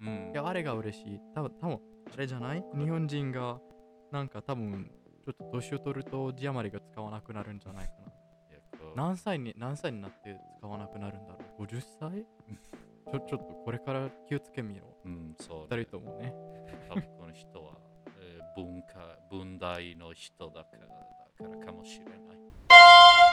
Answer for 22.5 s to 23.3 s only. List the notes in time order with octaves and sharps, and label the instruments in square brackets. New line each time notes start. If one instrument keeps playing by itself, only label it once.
[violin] F5 [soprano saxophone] C6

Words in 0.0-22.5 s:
うん。いやあれが嬉しい。多分多分あれじゃない？日本人がなんか多分ちょっと年を取ると字余りが使わなくなるんじゃないかな。何歳に何歳になって使わなくなるんだろう？50歳？ちょちょっとこれから気をつけみろう。ん、そう、二人ともね。多分この人は、えー文化、文大の人だからだからかもしれない。